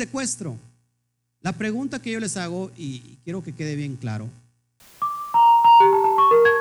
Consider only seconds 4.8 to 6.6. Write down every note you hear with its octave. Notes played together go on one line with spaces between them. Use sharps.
D6
A#5
A#5
G4
A5
A5
C#6
A#4
G#6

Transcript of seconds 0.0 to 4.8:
secuestro. La pregunta que yo les hago, y quiero que quede bien claro,